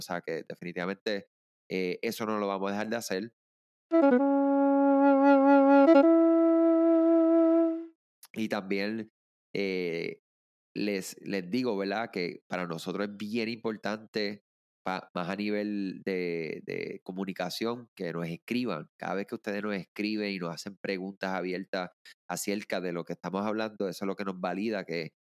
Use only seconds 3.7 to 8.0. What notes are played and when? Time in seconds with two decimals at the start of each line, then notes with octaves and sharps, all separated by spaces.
3.93 E4
4.02 C#4
4.11 B3
4.19 C#4
5.87 E4
5.95 C#4
6.03 E4